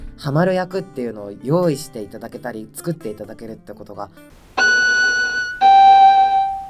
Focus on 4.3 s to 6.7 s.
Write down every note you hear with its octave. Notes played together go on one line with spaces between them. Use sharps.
F#6
G5